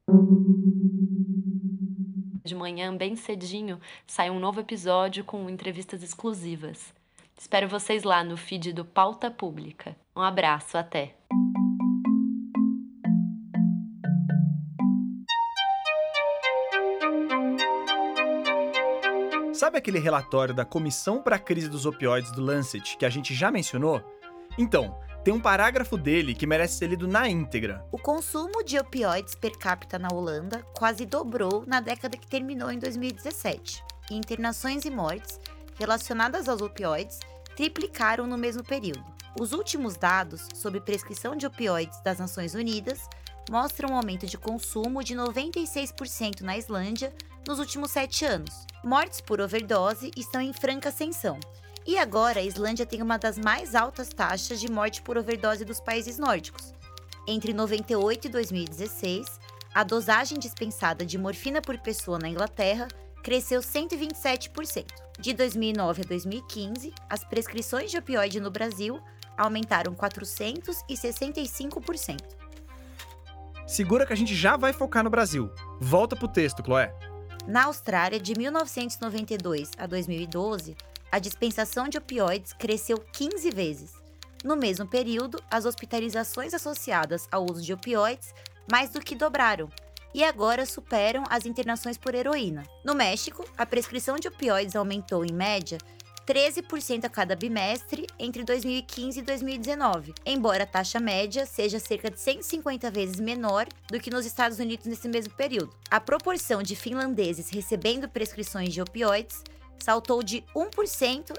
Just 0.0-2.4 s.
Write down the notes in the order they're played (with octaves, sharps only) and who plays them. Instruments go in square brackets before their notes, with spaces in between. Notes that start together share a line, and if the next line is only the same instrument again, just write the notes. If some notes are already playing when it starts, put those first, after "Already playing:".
[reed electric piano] F#3 G3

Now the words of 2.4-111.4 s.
de manhã, bem cedinho, sai um novo episódio com entrevistas exclusivas. Espero vocês lá no feed do Pauta Pública. Um abraço, até! Sabe aquele relatório da Comissão para a Crise dos Opioides do Lancet que a gente já mencionou? Então, tem um parágrafo dele que merece ser lido na íntegra. O consumo de opioides per capita na Holanda quase dobrou na década que terminou em 2017. E internações e mortes relacionadas aos opioides triplicaram no mesmo período. Os últimos dados sobre prescrição de opioides das Nações Unidas mostram um aumento de consumo de 96% na Islândia nos últimos sete anos. Mortes por overdose estão em franca ascensão. E agora a Islândia tem uma das mais altas taxas de morte por overdose dos países nórdicos. Entre 98 e 2016, a dosagem dispensada de morfina por pessoa na Inglaterra cresceu 127%. De 2009 a 2015, as prescrições de opioide no Brasil aumentaram 465%. Segura que a gente já vai focar no Brasil. Volta pro texto, Chloé. Na Austrália, de 1992 a 2012, a dispensação de opioides cresceu 15 vezes. No mesmo período, as hospitalizações associadas ao uso de opioides mais do que dobraram e agora superam as internações por heroína. No México, a prescrição de opioides aumentou em média 13% a cada bimestre entre 2015 e 2019, embora a taxa média seja cerca de 150 vezes menor do que nos Estados Unidos nesse mesmo período. A proporção de finlandeses recebendo prescrições de opioides saltou de 1%